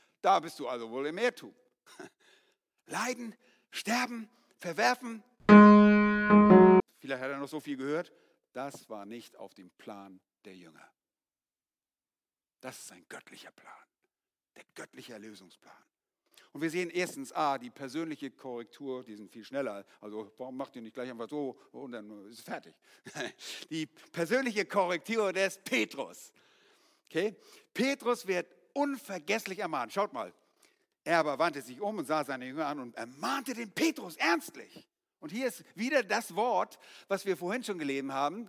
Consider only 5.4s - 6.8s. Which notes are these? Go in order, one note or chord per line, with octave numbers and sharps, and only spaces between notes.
G#3
G#3
F#3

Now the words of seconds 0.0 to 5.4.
Da bist du also wohl im Irrtum. Leiden, sterben, verwerfen,